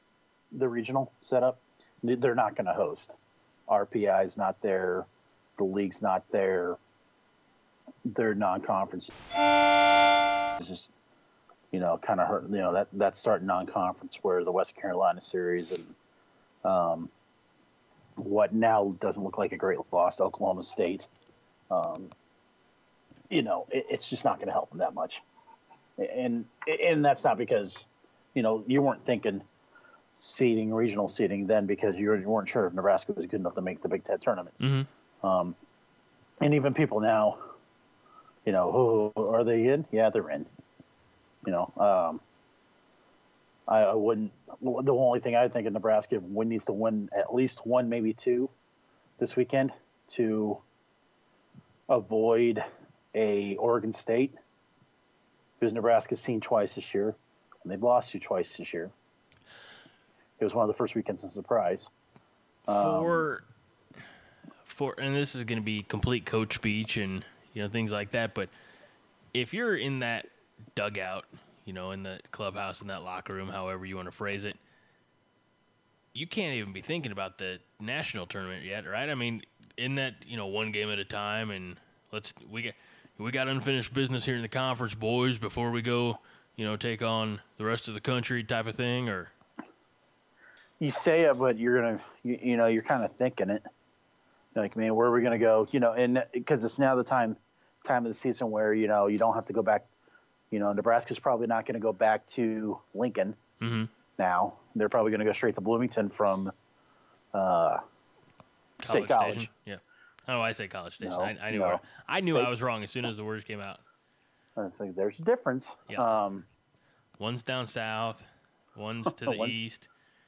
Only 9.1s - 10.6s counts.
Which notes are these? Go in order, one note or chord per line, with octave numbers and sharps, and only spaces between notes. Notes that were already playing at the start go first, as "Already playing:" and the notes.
D4 F5